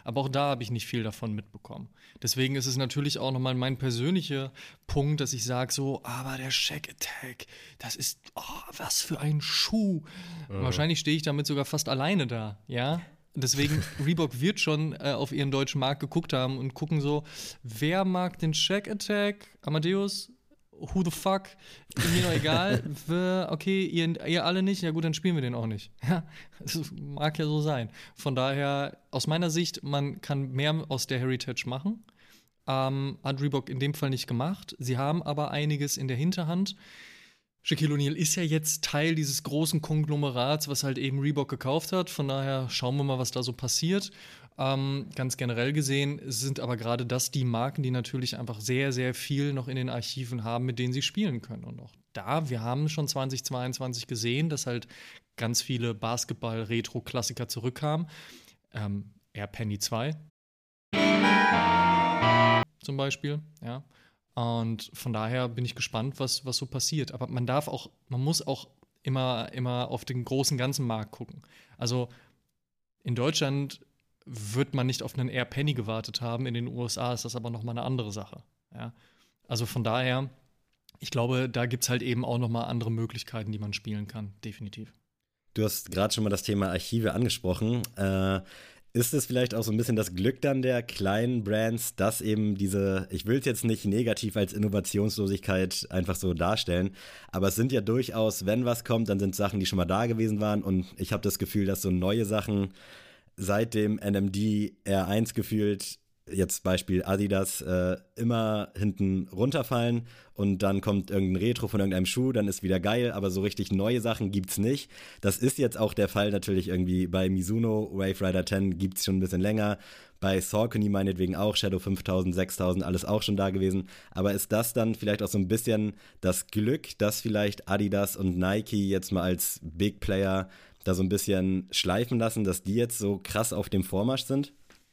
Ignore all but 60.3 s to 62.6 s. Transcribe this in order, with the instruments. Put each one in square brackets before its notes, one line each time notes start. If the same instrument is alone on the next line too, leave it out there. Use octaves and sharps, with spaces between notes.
[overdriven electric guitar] G3 A3 [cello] D4 E4
[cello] G#3 A#4 [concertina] B4 G5 G#5
[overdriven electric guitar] F2 [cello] E3 D#4 [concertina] A#3 F5
[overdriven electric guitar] A#2 [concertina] E4 G4 B5